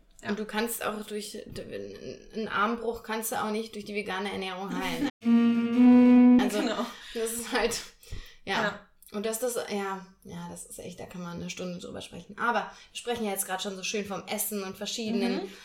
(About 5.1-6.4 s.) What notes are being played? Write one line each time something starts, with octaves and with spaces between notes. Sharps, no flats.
A#3
B3